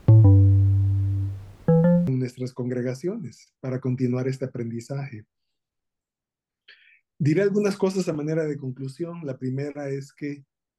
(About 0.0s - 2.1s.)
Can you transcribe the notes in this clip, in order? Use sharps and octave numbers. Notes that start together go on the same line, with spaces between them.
A2
G2
E3
F3